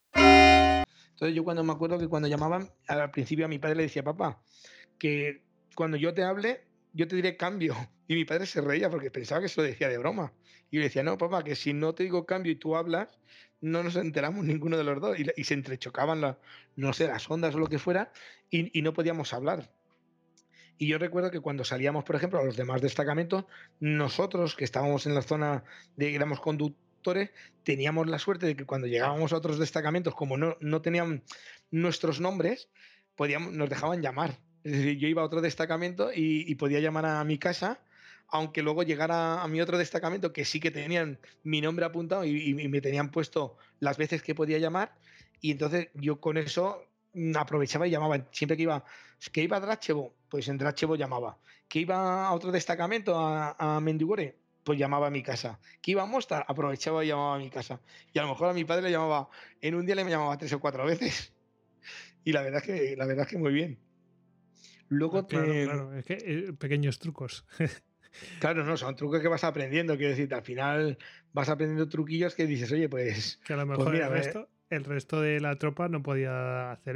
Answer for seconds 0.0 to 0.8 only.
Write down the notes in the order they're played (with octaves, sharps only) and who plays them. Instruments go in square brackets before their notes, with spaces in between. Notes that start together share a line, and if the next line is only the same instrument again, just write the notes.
[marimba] D#2 C#4 G4 [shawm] F4 [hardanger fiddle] D#5 F#5